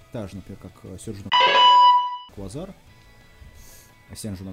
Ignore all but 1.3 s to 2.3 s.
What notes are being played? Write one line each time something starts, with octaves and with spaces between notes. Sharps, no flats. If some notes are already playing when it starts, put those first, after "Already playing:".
B5
C5
C#5
B5